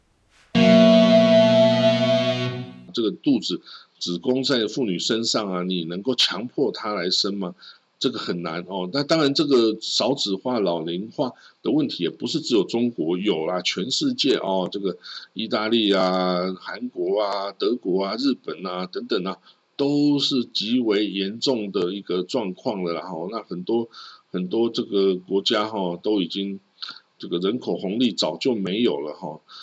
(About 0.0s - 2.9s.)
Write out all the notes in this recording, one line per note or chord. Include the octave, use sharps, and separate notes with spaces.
B2 F#3 A#3 E5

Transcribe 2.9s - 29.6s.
这个肚子子宫在妇女身上啊，你能够强迫她来生吗？这个很难哦。那当然，这个少子化、老龄化的问题也不是只有中国有啦，全世界哦，这个意大利啊、韩国啊、德国啊、日本啊等等啊。都是极为严重的一个状况了，然后。那很多很多这个国家哈都已经这个人口红利早就没有了哈。